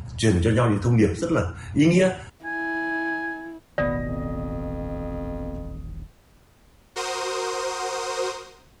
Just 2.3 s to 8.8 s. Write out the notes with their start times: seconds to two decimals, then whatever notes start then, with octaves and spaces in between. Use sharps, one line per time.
2.45 E4 G#5
3.78 D#1 A1 B2 D#3 B3 D5 D#6 A#6
4.03 F2
6.96 F#4 A#4 C5 D#6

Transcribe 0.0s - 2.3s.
truyền cho nhau những thông điệp rất là ý nghĩa